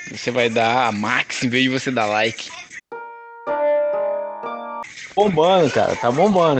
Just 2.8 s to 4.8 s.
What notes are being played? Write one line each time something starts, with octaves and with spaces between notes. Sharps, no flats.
A#4
D4 E4 A#4 D5
G#3
A#3 D6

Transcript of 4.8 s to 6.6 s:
Bombando, cara, tá bombando.